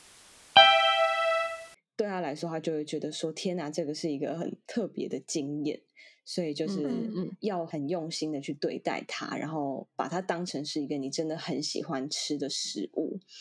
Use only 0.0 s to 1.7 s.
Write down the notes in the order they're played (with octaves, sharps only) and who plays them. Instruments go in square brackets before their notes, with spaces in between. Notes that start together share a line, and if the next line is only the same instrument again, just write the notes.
[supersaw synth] E5 [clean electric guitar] G5